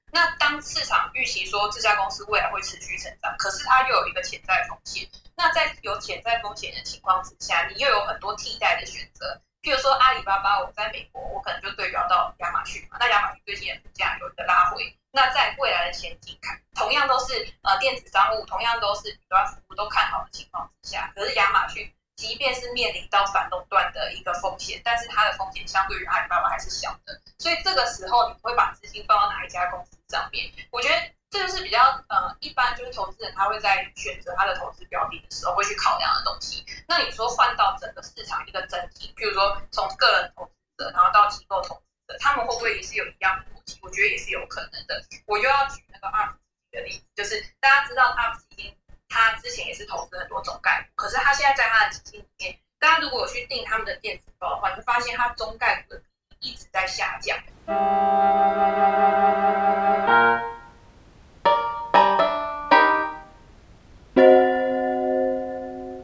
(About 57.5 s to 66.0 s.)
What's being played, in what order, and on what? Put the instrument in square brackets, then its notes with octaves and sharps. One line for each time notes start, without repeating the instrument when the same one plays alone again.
[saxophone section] G3 G#3 E4
A#2 A#4
[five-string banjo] A#4 D5
G3 G#5 A#5
D4 E5
D#4 G4 A#4 B5
[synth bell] C4 F#4 C5 D#5 F#5 A6